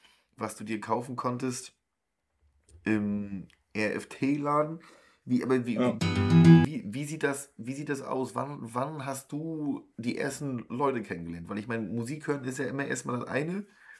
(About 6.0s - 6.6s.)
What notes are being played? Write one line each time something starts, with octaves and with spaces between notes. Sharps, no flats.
G2 B3
G2
E3
E3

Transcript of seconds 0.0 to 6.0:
was du dir kaufen konntest, im RFT-Laden. Wie, aber wie, Ja.